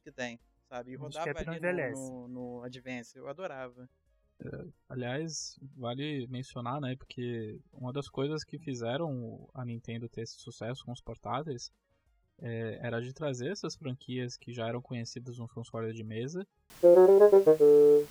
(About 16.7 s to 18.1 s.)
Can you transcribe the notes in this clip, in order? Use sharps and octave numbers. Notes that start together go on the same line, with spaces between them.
F3
F#3
G3
G#3
G3
D#3
D3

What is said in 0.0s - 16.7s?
que tem, sabe? E rodava ali no, no, no Advance, eu adorava. Aliás, vale mencionar, né, porque uma das coisas que fizeram a Nintendo ter esse sucesso com os portáteis é, era de trazer essas franquias que já eram conhecidas nos consoles de mesa